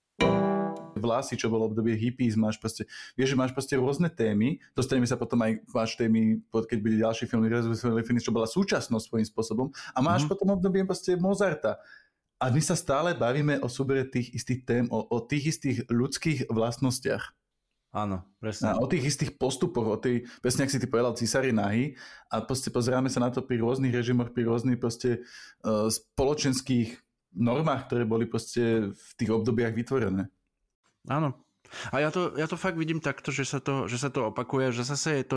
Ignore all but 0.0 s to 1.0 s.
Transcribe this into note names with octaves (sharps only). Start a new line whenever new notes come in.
E3 G3 C4 E4 A#4